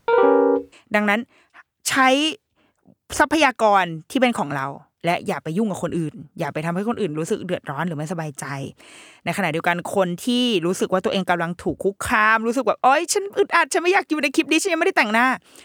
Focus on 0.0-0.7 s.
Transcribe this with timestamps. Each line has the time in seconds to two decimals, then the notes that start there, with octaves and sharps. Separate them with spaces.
0.08 A#4
0.13 B4
0.18 G4
0.23 C#4